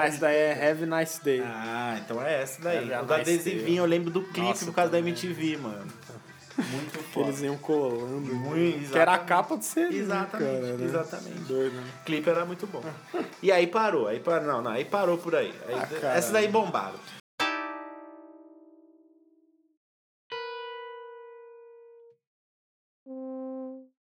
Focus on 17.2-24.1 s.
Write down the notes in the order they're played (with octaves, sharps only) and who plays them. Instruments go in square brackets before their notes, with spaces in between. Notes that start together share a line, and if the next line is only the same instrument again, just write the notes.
[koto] D#4 E4 G4 D5 A5
[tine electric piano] A#4 [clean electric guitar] B4
[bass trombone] C4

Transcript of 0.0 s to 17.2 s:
Ah, esse daí é Have a Nice Day. Ah, então é essa daí. É, o do nice adesivinho, day. eu lembro do clipe Nossa, por causa da também. MTV, mano. Muito foda. eles iam colando. Muito, que era a capa do CD. Exatamente, cara, né? exatamente. Doido, né? O clipe era muito bom. E aí parou, aí parou, não, não, aí parou por aí. Aí- Ah, essa daí bombaram.